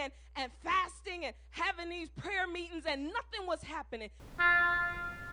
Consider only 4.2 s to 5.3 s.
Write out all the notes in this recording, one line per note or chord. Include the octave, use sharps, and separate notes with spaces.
F4